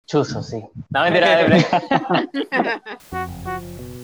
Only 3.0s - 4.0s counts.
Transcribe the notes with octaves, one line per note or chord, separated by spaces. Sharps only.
F2 F#4
F#1
F3 F#4
F#1
B2